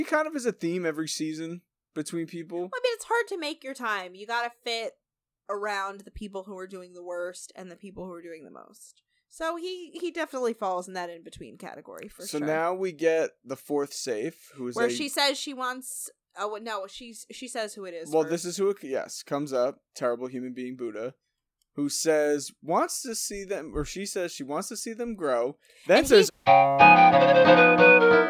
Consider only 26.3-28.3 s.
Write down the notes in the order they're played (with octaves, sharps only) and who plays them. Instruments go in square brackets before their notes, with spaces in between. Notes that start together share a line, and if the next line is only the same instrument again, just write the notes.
[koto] C#3 [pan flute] G5
[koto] F3 G#3 B3 D#4 [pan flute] G#5
[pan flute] G5
[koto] C#3 [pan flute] C#5
[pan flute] C5
C#5
C5
[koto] F3 G#3 B3 D#4 [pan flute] C5
[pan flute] B4
[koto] F#3 [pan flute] B4
[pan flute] A#4
[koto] B3 E4